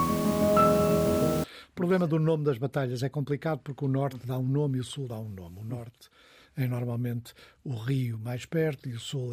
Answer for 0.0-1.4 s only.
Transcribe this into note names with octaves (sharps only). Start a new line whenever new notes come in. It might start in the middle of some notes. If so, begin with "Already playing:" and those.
Already playing: E2 C#6
G#3
G#3
G#3
E2 E6
E2
G#3
E2
D#3